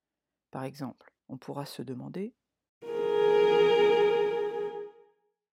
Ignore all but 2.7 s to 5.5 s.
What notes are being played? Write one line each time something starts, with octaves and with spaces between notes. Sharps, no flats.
G#4 A#4